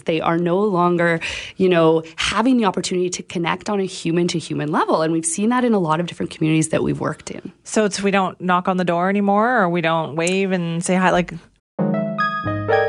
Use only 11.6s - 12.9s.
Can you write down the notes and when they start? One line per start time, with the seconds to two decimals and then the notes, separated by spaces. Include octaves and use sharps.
11.79 D#3 F3 F#3 G#3
11.94 E5
12.18 D#6 G#6
12.44 A#1 G#2 D#5
12.68 A4 A#4 D5 D#5 G5 G#6